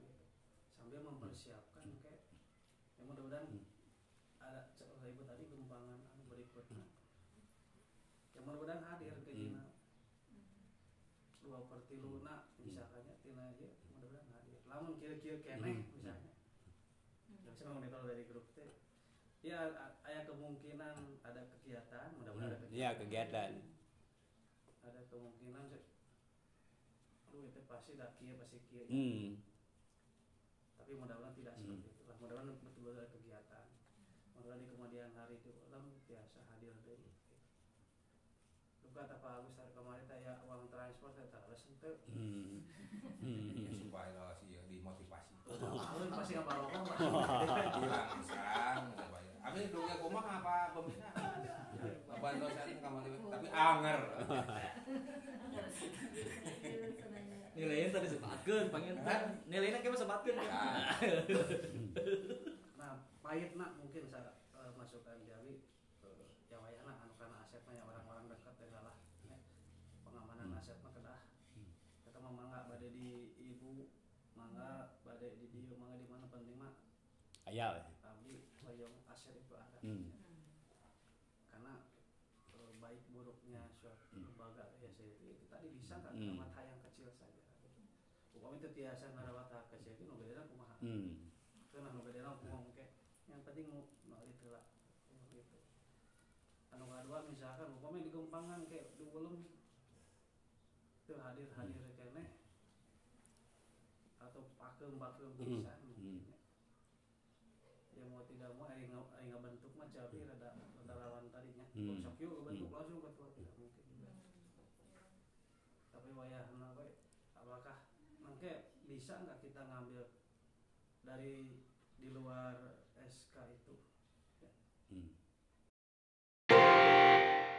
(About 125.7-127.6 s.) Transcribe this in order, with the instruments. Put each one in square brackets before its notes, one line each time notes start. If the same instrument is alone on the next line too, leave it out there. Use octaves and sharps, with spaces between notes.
[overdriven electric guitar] F4 G4 [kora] A#4 C5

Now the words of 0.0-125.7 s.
gitu. sambil mempersiapkan kayak ya mudah-mudahan Hmm. ada cerita ibu tadi gempangan anu berikutnya yang mudah-mudahan hadir ke Hmm. Dua per tiluna misalkannya tina aja mudah-mudahan hadir lamun kira-kira keneh Hmm. misalnya. Nggak bisa monitor dari grup teh. Ya ada kemungkinan ada kegiatan mudah-mudahan ada Iya kegiatan. Ada kemungkinan aduh itu pasti dah kia pasti kia. Hmm. tapi mudah-mudahan tidak Hmm. seperti itu lah mudah-mudahan betul-betul ada kegiatan. Mudah-mudahan di kemudian hari itu ulang biasa hadir dari Luka kata Pak Agus hari kemarin ya uang transport saya tak harus ente Hmm. Ya, supaya lah sih ya, dimotivasi. Alun pasti nggak barokah Pak. bilang supaya amin dongnya kumaha apa pembina Bapak dosen kamar tapi anger. Nilainya tadi sebatkeun pengen kan nilainya kayak sebatkeun. Ya, Nah, pahit nak mungkin saya eh, masukkan Jawi. eh, ya wayana anu karena asetnya ya orang-orang dekat ya lah ya. pengamanan Hmm. aset mah kedah kita mah mangga bade di ibu mangga bade di dia mangga di mana penting mah aya we. abdi hoyong aset itu ada Hmm. karena eh, baik buruknya suatu Hmm. lembaga ya saya tadi bisa nggak Hmm. rawat hal yang kecil saja Upama itu tiasa ngarawat hal kecil itu nobedana kumaha Hmm. karena nu bedana ngomong kayak yang penting mau itu lah gitu anu kedua misalkan umpamanya di gempangan kayak di belum itu hadir hadir kene atau pakem pakem Hmm. bisa Hmm. ya mau tidak mau aing aing bentuk mah jadi rada rada lawan tadinya Hmm. sok yuk bentuk Hmm. langsung betul tidak mungkin juga tapi wayahna we apakah mangke bisa nggak kita ngambil dari di luar SK itu Hmm.